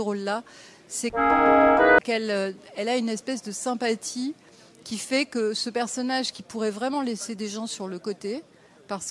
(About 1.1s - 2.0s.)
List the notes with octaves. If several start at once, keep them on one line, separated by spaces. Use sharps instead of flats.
A#3 C#4 E4 G#4
D#3
C#3
D#3
E3 A#3 D#4 G#4 B4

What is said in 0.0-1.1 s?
rôle-là, c'est